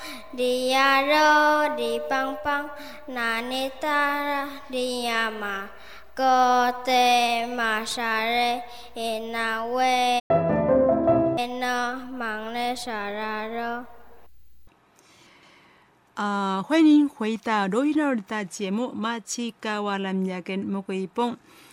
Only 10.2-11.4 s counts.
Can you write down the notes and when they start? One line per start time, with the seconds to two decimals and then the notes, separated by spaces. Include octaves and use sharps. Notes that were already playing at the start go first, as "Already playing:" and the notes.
10.30 E3 E4 E5
10.49 D2 D4 D5
10.68 D2 C4 C5
10.89 D2 E4 E5
11.07 C3 E4 E5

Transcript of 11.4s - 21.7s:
no bangne swararo 啊、呃，欢迎回到罗伊诺的节目《马奇嘎瓦兰亚跟穆桂蹦》。